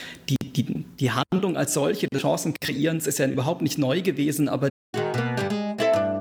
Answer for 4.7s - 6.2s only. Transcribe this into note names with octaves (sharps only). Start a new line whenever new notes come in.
D#3 G#3 F#4
B2 A#3
G2 D3 G3
G#3
C4 E4 A4
G2 D4